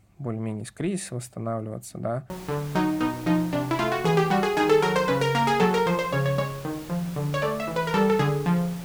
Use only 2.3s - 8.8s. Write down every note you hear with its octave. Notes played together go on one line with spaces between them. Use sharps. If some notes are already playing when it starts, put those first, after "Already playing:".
Already playing: F#3
D3
F#3 D#4
B2 D#4
F3 D#4
C3 D4
E4
A3 F4
F#4
E3 G#4
G4
G3 F#4
G#4
D#3 G#4
A4
F#3 A#4
C5
C#3 B4
A#4
A#3 A#4
G#4
F#3 A4
A#4
F3 C5
C5
C#3 C#5
C#5
G#3 C#5
D#3
F3
D3
C#5
A3 D5
E5
E3
B4
A#4
G3 A4
A4
D3 G#4
F3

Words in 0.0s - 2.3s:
более-менее из кризиса восстанавливаться, да.